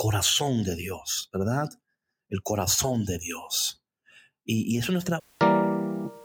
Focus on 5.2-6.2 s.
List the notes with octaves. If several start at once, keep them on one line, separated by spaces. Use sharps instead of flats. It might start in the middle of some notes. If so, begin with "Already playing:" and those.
E3 G3 A#3 A#4 D5